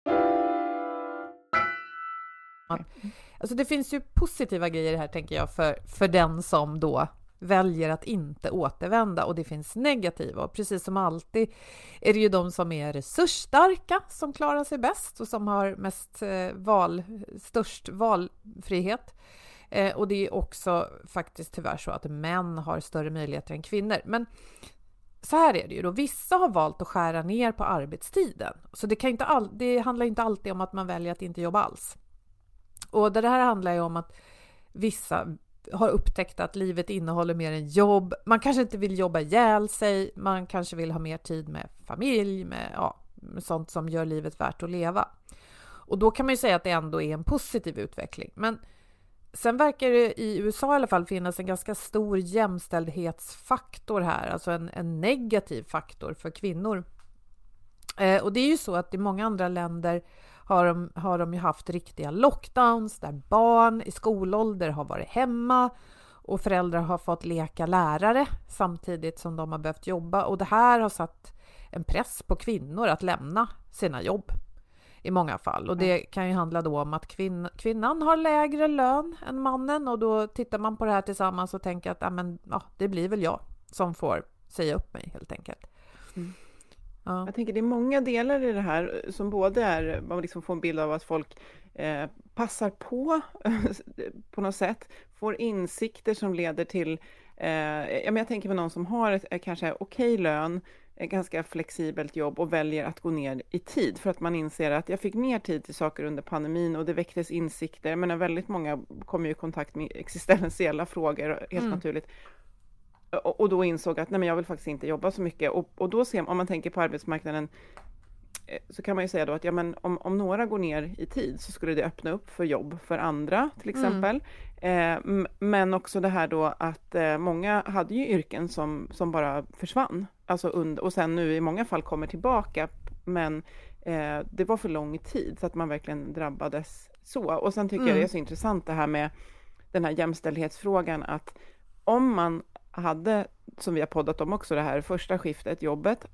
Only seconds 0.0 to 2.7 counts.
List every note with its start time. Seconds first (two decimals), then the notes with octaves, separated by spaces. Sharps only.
0.06 D4 E4 F4 G4 B4
1.53 E6 F#6 B6 D7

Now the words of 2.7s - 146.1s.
att alltså det finns ju positiva grejer här tänker jag för, för den som då väljer att inte återvända och det finns negativa. Och precis som alltid är det ju de som är resursstarka som klarar sig bäst och som har mest eh, val, störst valfrihet. Eh, och det är också faktiskt tyvärr så att män har större möjligheter än kvinnor. Men så här är det ju då, vissa har valt att skära ner på arbetstiden. Så det, kan inte all, det handlar inte alltid om att man väljer att inte jobba alls. Och det här handlar ju om att vissa har upptäckt att livet innehåller mer än jobb. Man kanske inte vill jobba ihjäl sig, man kanske vill ha mer tid med familj, med, ja, med sånt som gör livet värt att leva. Och då kan man ju säga att det ändå är en positiv utveckling. Men sen verkar det i USA i alla fall finnas en ganska stor jämställdhetsfaktor här, alltså en, en negativ faktor för kvinnor. Eh, och det är ju så att i många andra länder har de, har de ju haft riktiga lockdowns där barn i skolålder har varit hemma och föräldrar har fått leka lärare samtidigt som de har behövt jobba och det här har satt en press på kvinnor att lämna sina jobb i många fall. Och det kan ju handla då om att kvinn, kvinnan har lägre lön än mannen och då tittar man på det här tillsammans och tänker att ja, men, ja, det blir väl jag som får säga upp mig helt enkelt. Mm. Ja. Jag tänker det är många delar i det här som både är, man liksom får en bild av att folk eh, passar på på något sätt, får insikter som leder till, eh, jag tänker på någon som har ett kanske okej lön, ett ganska flexibelt jobb och väljer att gå ner i tid för att man inser att jag fick mer tid till saker under pandemin och det väcktes insikter. Jag menar väldigt många kommer i kontakt med existentiella frågor helt mm. naturligt och då insåg att nej men jag vill faktiskt inte jobba så mycket. Och, och då ser man, om man tänker på arbetsmarknaden, eh, så kan man ju säga då att ja, men om, om några går ner i tid så skulle det öppna upp för jobb för andra till mm. exempel. Mm. Eh, men också det här då att eh, många hade ju yrken som, som bara försvann. Alltså under, och sen nu i många fall kommer tillbaka, men eh, det var för lång tid så att man verkligen drabbades så. Och sen tycker mm. jag det är så intressant det här med den här jämställdhetsfrågan att om man hade, som vi har poddat om också, det här första skiftet, jobbet,